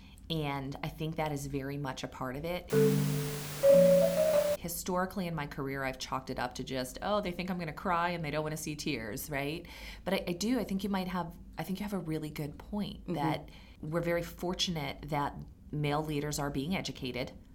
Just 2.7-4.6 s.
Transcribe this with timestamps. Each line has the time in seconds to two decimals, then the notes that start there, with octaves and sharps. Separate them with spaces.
2.72 D3 G3 C4 A4
3.63 C#5
3.69 F3 A#3 C#4 D5
3.85 D5
4.02 E5
4.17 D#5
4.33 D5